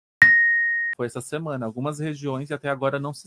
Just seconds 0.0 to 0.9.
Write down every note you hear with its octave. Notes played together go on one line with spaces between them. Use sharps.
A#6